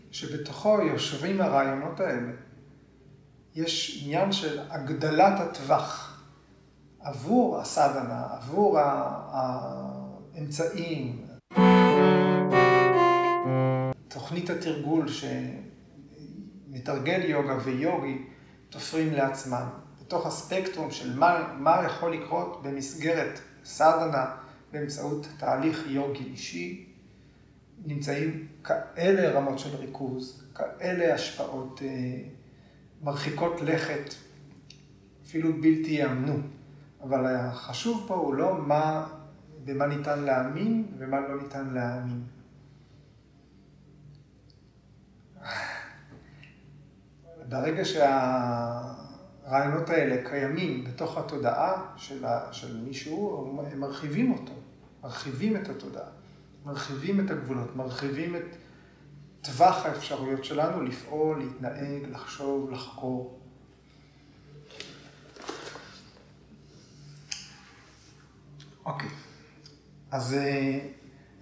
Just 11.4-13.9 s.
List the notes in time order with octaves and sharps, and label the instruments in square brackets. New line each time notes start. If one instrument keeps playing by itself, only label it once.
[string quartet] F#3 B3 A4
D3 F#3
C3 G3 F#4
F4
C3